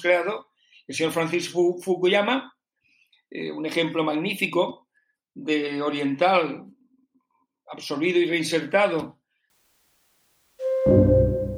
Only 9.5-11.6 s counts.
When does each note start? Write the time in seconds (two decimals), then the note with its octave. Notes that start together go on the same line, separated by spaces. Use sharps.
10.60 C5
10.86 C2 G2 B2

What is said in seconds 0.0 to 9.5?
creado, el señor Francis Fukuyama, eh, un ejemplo magnífico de oriental absorbido y reinsertado